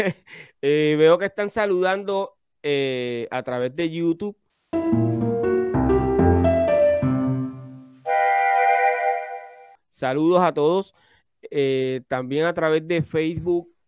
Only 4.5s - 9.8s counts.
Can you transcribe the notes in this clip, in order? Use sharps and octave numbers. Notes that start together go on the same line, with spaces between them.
E4
A#2
A#3
F#4
C2
G4
F2
E5
D5
C3
B4 D#5 F5 G5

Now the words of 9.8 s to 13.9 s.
Saludos a todos. Eh, también a través de Facebook